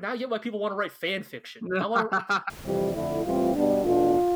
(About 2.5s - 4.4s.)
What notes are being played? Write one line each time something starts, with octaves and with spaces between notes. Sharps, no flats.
F2 C3 E3 G3
F2 D3 A3 E4
A2 E3 G3 C4 F4
B2 G3 B3 D4
E2 B2 A3 D4 F4